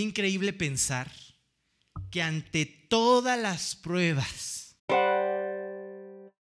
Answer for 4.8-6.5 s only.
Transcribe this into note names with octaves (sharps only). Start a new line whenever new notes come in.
G3 C5 F#5